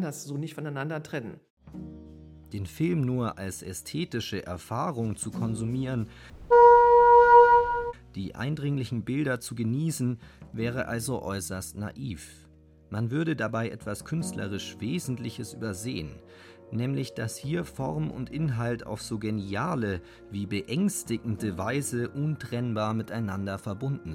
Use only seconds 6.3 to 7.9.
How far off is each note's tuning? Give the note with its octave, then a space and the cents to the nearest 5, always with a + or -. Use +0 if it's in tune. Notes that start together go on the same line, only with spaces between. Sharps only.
A#4 +45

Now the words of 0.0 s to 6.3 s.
das so nicht voneinander trennen. Den Film nur als ästhetische Erfahrung zu konsumieren,